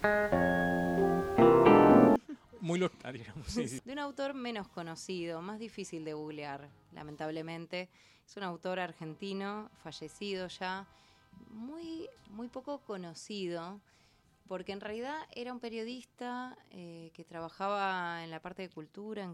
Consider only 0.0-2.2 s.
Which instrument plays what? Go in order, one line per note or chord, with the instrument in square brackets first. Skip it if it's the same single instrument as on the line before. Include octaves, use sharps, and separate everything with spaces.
[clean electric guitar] G#3
[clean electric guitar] F2 [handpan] C#5
[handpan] G4
[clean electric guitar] C3 E3 [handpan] A#3 F4
[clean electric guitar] B2 E3 G4 [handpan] G#3 D4 A4
[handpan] A3 B3 C#4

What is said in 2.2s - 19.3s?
Muy loca, digamos. De un autor menos conocido, más difícil de googlear, lamentablemente. Es un autor argentino, fallecido ya, muy, muy poco conocido, porque en realidad era un periodista eh, que trabajaba en la parte de cultura, en